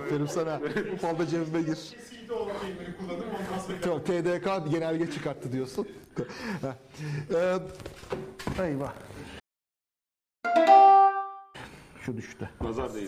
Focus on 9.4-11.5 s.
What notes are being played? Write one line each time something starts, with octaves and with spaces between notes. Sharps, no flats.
F5
E4
G4